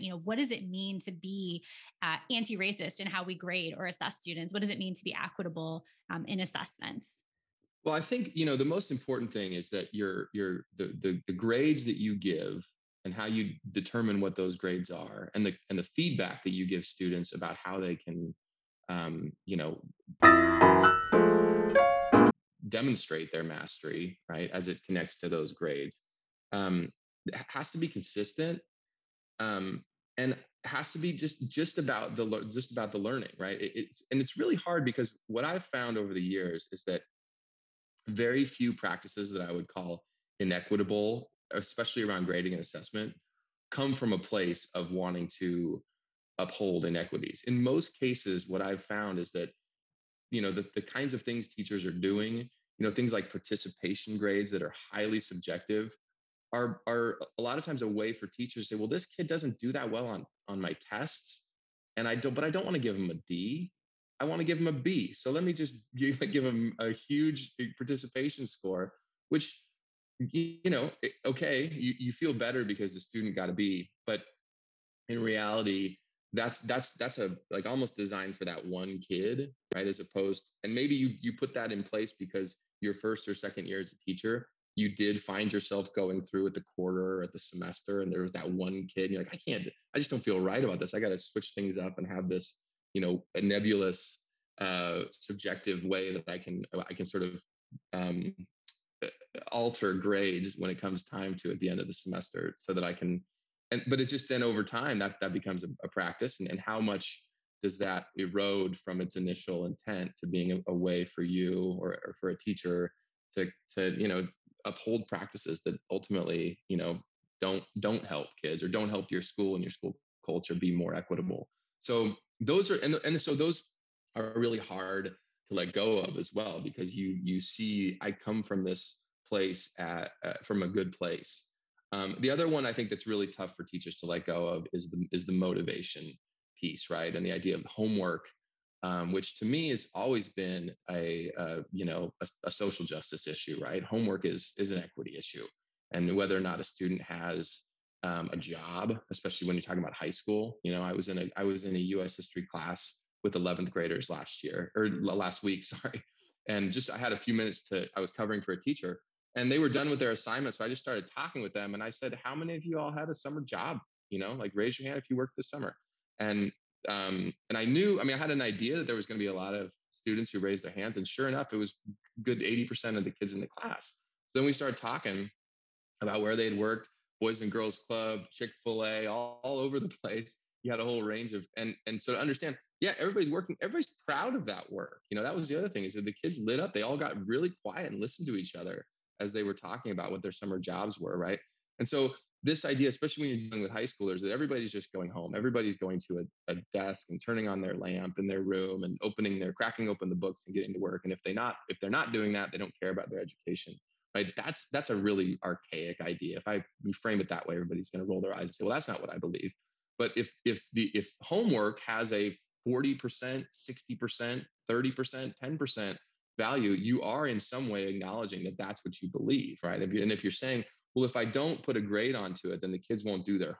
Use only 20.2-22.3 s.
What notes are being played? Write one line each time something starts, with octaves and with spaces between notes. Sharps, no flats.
F2 E4 D#6 E6 A6 A#6
F#2 E3 F#4 B5
E6 F#6
F3 G#3 A3
C#5 F5
D2 G2 A#2 G#3 A#3 B3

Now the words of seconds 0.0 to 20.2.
You know, what does it mean to be uh, anti-racist in how we grade or assess students? What does it mean to be equitable um, in assessments? Well, I think you know the most important thing is that your your the, the the grades that you give and how you determine what those grades are, and the and the feedback that you give students about how they can, um, you know,